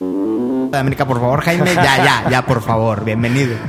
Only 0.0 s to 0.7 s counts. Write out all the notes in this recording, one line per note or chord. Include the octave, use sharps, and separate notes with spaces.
F#2
G2
A2
B2
C3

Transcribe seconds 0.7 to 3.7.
de América. Por favor, Jaime, ya, ya, ya, por favor, bienvenido.